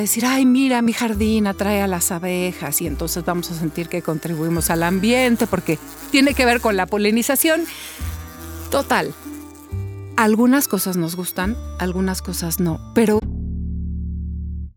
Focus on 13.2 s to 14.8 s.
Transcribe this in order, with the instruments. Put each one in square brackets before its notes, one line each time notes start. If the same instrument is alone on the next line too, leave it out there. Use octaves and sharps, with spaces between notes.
[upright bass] D1 F3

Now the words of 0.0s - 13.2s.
decir, ay, mira, mi jardín atrae a las abejas y entonces vamos a sentir que contribuimos al ambiente porque tiene que ver con la polinización. Total, algunas cosas nos gustan, algunas cosas no, pero